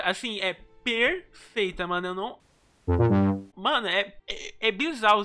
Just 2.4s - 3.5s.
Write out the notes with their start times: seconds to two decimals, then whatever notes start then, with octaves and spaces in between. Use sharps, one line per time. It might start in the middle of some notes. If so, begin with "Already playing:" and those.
2.87 F2
2.98 A#2
3.09 G2